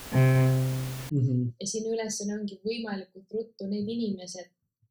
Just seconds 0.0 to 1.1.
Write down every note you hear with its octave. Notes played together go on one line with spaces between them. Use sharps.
C3